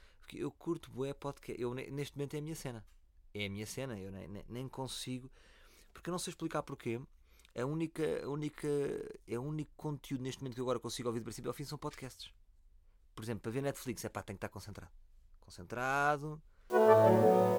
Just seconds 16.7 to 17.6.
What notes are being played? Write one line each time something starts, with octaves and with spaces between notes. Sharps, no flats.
A3 F#4 B4
A2 A4 D5
F#3 A4 D5
F#3 B3
A2